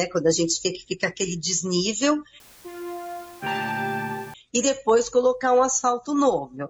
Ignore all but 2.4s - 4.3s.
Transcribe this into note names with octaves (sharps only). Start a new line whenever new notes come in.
F4
D2 A#2 G4 G5 A5 A#5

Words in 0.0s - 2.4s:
Quando a gente vê que fica aquele desnível,